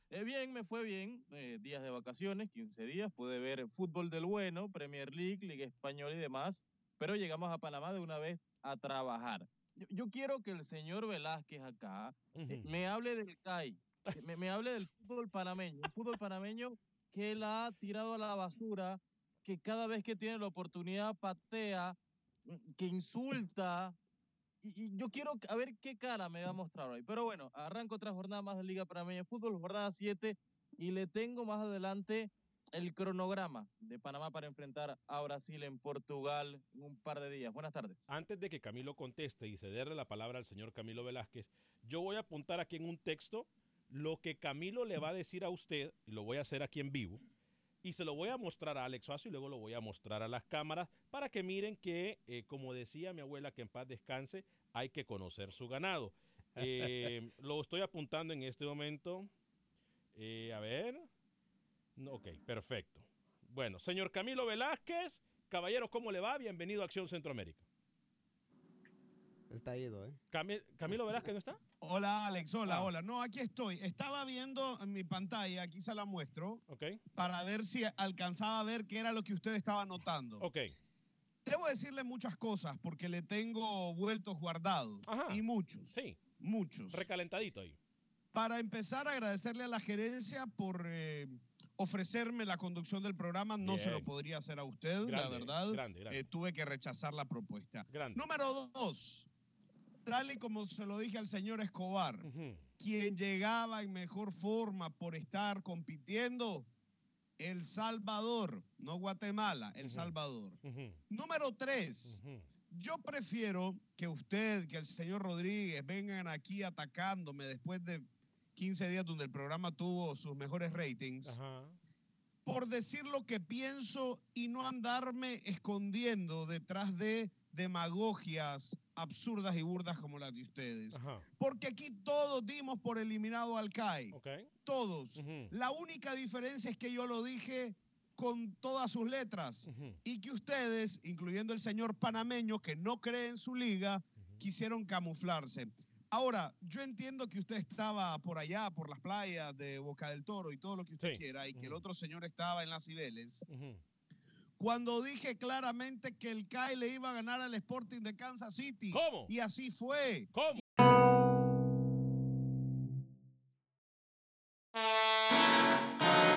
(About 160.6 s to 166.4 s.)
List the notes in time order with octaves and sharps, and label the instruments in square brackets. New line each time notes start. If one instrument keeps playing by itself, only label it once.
[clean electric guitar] C2 [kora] B3
[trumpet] A3
[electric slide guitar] A#3 C#4 E4
[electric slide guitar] D3 F3 F#3 [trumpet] D#4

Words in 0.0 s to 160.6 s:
Eh, bien, me fue bien, eh, días de vacaciones, 15 días, pude ver fútbol del bueno, Premier League, Liga Española y demás, pero llegamos a Panamá de una vez a trabajar. Yo, yo quiero que el señor Velázquez acá eh, me hable del CAI, me, me hable del fútbol panameño, un fútbol panameño que él ha tirado a la basura, que cada vez que tiene la oportunidad patea, mm, que insulta, y, yo quiero a ver qué cara me va a mostrar hoy. Pero bueno, arranco otra jornada más de Liga Panameña de Fútbol, jornada 7, y le tengo más adelante el cronograma de Panamá para enfrentar a Brasil en Portugal en un par de días. Buenas tardes. Antes de que Camilo conteste y cederle la palabra al señor Camilo Velázquez, yo voy a apuntar aquí en un texto lo que Camilo le va a decir a usted, y lo voy a hacer aquí en vivo, y se lo voy a mostrar a Alex Suazo y luego lo voy a mostrar a las cámaras para que miren que, eh, como decía mi abuela, que en paz descanse, hay que conocer su ganado. Eh, lo estoy apuntando en este momento. Eh, a ver. No, ok, perfecto. Bueno, señor Camilo Velázquez, caballeros, ¿cómo le va? Bienvenido a Acción Centroamérica. Está ido, ¿eh? Cami- Camilo Velázquez, ¿no está? Hola Alex, hola, Ah. hola. No, aquí estoy. Estaba viendo en mi pantalla, aquí se la muestro, Ok, para ver si alcanzaba a ver qué era lo que usted estaba notando. ok. Debo decirle muchas cosas porque le tengo vueltos guardados. Ajá. Y muchos. Sí, Muchos. recalentadito ahí. Para empezar, agradecerle a la gerencia por eh, ofrecerme la conducción del programa. No Bien. se lo podría hacer a usted, la verdad. grande, grande. Eh, tuve que rechazar la propuesta. Grande. Número dos, tal y como se lo dije al señor Escobar, quien llegaba en mejor forma por estar compitiendo, El Salvador, no Guatemala, El. Salvador. Número tres, yo prefiero que usted, que el señor Rodríguez vengan aquí atacándome después de 15 días donde el programa tuvo sus mejores ratings, Ajá. por decir lo que pienso y no andarme escondiendo detrás de demagogias absurdas y burdas como las de ustedes. Ajá. Porque aquí todos dimos por eliminado al CAI. Ok. Todos. Ujú. La única diferencia es que yo lo dije con todas sus letras Ujú. y que ustedes, incluyendo el señor panameño que no cree en su liga, quisieron camuflarse. Ahora, yo entiendo que usted estaba por allá, por las playas de Boca del Toro y todo lo que usted Sí. quiera, y que el otro señor estaba en las Cibeles. Cuando dije claramente que el CAI le iba a ganar al Sporting de Kansas City. ¿Cómo? Y así fue. ¿Cómo?